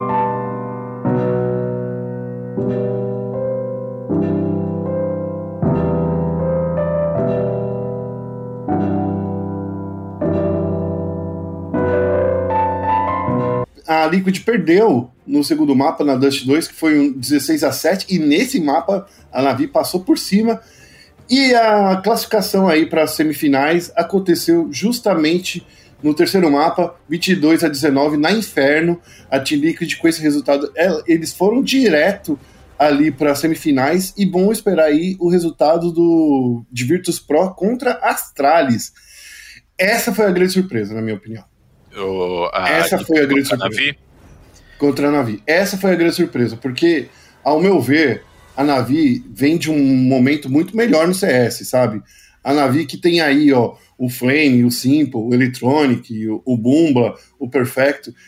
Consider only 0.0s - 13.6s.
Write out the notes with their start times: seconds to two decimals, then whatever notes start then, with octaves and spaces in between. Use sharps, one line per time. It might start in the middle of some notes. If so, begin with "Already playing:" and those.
Already playing: B2 G3 C6 D6
0.09 A5
1.05 B2 F#3
2.57 B2 G3
3.33 C5
4.09 G2 E3 G3
4.86 C5
5.62 E2 C3 G3
6.39 C5
6.77 D5
7.15 B2 G3 E5
8.68 G2 E3 G3 F#5
10.21 F#2 E3 G3 D5
11.74 F#2 F#3 B4
11.92 D5
12.12 C5
12.50 A5
12.83 A5
12.89 B5
13.07 C6
13.27 B2 F#3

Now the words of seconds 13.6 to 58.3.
A Liquid perdeu no segundo mapa, na Dust 2, que foi um 16 a 7 E nesse mapa a Navi passou por cima e a classificação aí para as semifinais aconteceu justamente no terceiro mapa, 22 a 19, na Inferno. A Team Liquid, com esse resultado, é, eles foram direto ali para as semifinais e vão esperar aí o resultado do, de Virtus Pro contra Astralis. Essa foi a grande surpresa, na minha opinião. A, Essa foi a grande surpresa. Navi? Contra a Navi. Essa foi a grande surpresa, porque, ao meu ver, a Navi vem de um momento muito melhor no CS, sabe? A Navi que tem aí, ó, o Flame, o Simple, o Electronic, o, o Bumba, o Perfecto.